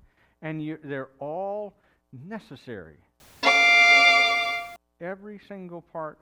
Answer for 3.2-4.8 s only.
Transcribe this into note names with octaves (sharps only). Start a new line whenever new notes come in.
F5 D6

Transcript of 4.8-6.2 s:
Every single part